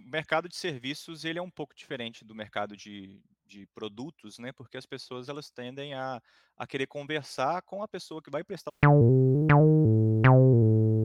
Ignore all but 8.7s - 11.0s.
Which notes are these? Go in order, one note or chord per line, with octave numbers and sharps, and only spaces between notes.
D3
A#2
C3
D3
D#3
D3
D#3
A2
C3
A#2
A2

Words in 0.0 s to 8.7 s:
mercado de serviços ele é um pouco diferente do mercado de, de produtos, né? Porque as pessoas elas tendem a, a querer conversar com a pessoa que vai prestar